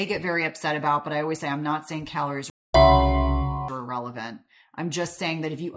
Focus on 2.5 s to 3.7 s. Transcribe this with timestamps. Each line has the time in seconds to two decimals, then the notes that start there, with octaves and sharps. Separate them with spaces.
2.74 C2 C#3 F#3 E5 B5 C6